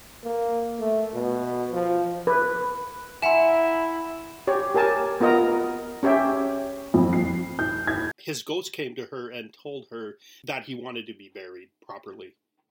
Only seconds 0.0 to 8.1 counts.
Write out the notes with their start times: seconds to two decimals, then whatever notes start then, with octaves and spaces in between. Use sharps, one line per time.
0.24 A#3
0.79 A3
1.14 B2
1.72 F3
2.27 B4
3.22 E4 E5 F#5 G#5 A#5 C6 E7
4.47 G4 C#5
4.75 G4 A#4 G#5 A5
5.21 B3 F4 A#4 D#5 A#5
6.03 C#4 G4 C#5 E5 G5
6.94 F2
7.13 C7
7.59 G6
7.87 G#6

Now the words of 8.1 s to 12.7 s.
His ghost came to her and told her that he wanted to be buried properly.